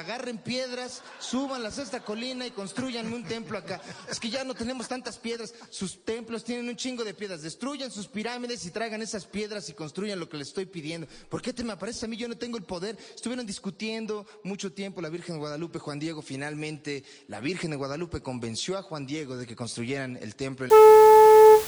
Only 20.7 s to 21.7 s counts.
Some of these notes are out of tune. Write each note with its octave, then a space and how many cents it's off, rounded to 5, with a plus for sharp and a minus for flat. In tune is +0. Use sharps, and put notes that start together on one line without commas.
A4 -25